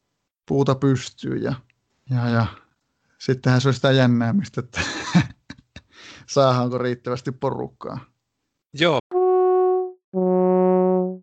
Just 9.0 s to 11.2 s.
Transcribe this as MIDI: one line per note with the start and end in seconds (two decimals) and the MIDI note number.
9.13 9.89 66
10.15 11.14 54